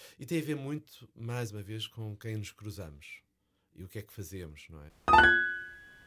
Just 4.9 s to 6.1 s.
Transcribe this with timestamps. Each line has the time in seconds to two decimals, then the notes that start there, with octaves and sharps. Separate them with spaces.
5.08 D#6
5.13 A5
5.18 F#6
5.24 G#6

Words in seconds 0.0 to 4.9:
E tem a ver muito, mais uma vez, com quem nos cruzamos e o que é que fazemos, não é?